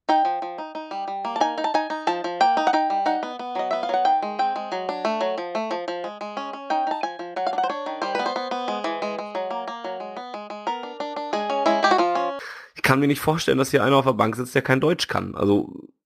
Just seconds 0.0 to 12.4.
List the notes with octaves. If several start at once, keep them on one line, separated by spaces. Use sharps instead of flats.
D#4 G5
F3
F3
D#4
D#4
G3
G3
A#3
A5
D#4 G#5
D#4
A5
D#4 G#5
D#4
F3 A5
F3
A#3 G5
D#4
F#5
D#4 G5
G3
D#4 F#5
B3
B3
F#3 D#5
B3 E5
F5
F#3 F#5
D#3 G5
G#3
C4 G5
G#3
F#3
D4
A3
F#3
F3
A3
F3
F3
G#3
G#3
C#4
C#4
D#4 G5
D#4 A5
F3 G#5
F3
F#3 F#5
F5
D4
F#5
C5
D4 C#5
D#3
G3 C5
B3 B4
C5
B3
B3
G#3
E3
G#3
G#3
F#3
A#3
A#3
F#3
G#3
B3
G#3
G#3
B3 A#4
D4
D4
D4
G#3 G#4
C#4
G#3 E4
G#3 G4
F#4
F3 F4
C#4